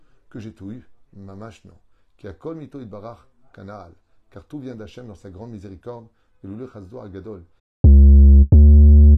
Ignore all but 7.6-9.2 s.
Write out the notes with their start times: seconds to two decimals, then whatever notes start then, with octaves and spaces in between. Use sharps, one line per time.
7.84 C#2
8.52 D2